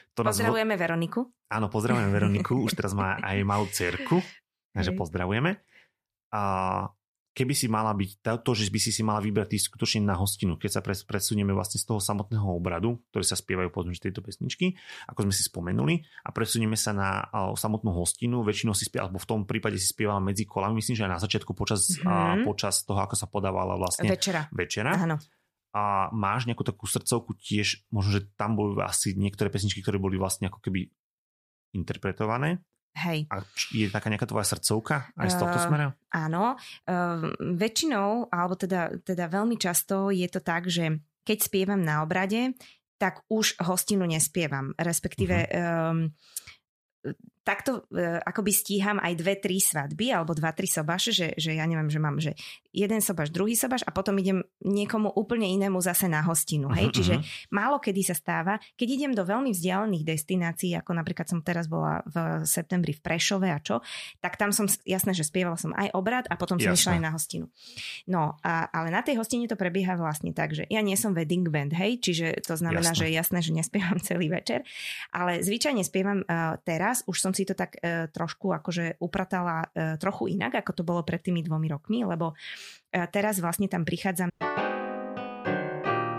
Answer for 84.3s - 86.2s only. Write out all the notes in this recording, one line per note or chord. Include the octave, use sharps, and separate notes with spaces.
D4 F#4 A4 E5
G#3 B3 C4 D#4
B3
D3 D#3 F#3 C5
A#2 A#3 G4 D#5